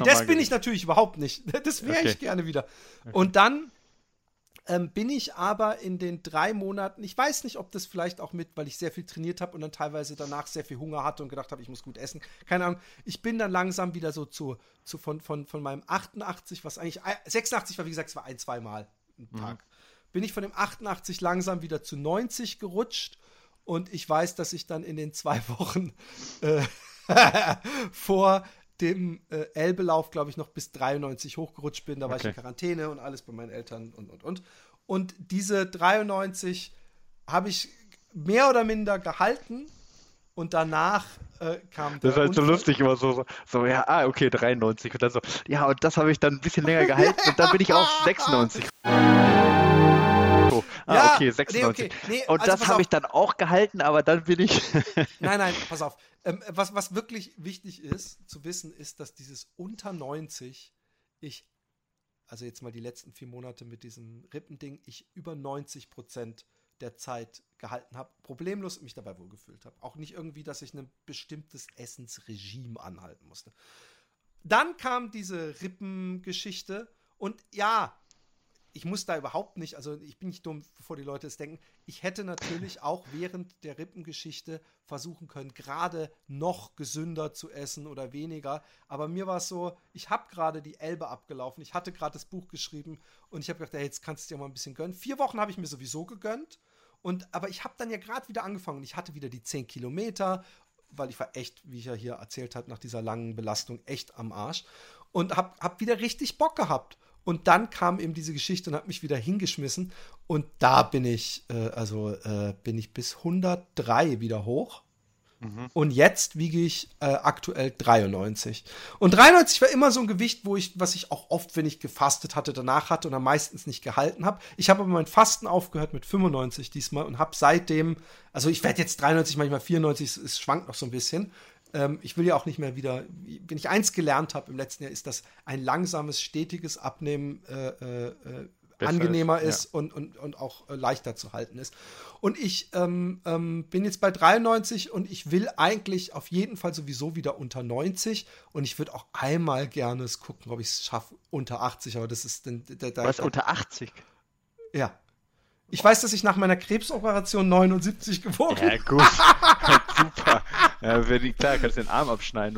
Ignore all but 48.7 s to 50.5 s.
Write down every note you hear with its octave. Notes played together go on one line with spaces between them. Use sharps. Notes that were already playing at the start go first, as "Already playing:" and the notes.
A#2 G3 B3 D#4 F#5 G#5
F#2 D#3 G#3 G5 A5